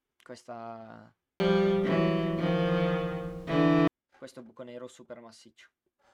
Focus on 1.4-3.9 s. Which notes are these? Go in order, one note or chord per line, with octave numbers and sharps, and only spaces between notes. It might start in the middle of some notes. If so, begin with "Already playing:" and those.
Already playing: F3 G3
E3 F#3
D#3 F3
D3 E3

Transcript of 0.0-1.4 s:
Questa,